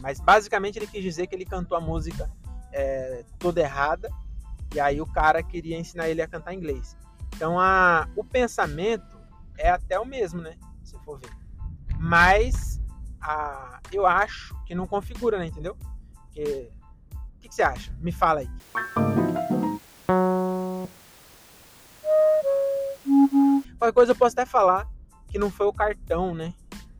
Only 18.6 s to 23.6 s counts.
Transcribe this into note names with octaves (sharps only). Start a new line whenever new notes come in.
C#6 E6 G6 A6
G#1 C#3 A3 A#3 D#5 D6
E3 F3 B3 D#4 E4 F#4
E5 F5
D#3 F#3 A3 B3 C4
G#2 A#5
F#3
D#5
C#5
C#4
C#4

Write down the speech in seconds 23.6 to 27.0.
Qualquer coisa eu posso até falar que não foi o cartão, né?